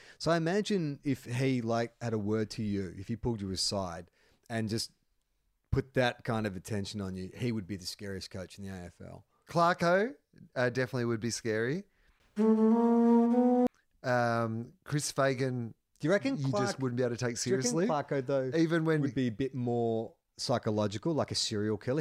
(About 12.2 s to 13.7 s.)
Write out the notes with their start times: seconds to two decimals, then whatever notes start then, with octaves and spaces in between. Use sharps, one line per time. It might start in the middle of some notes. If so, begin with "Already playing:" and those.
12.37 G#3
12.42 A3
12.56 A3
12.71 A#3
13.31 B3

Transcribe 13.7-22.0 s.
Um, Chris Fagan, Do you reckon you Clark, just wouldn't be able to take do you reckon seriously. Clarko though, Even when- would be a bit more psychological, like a serial killer.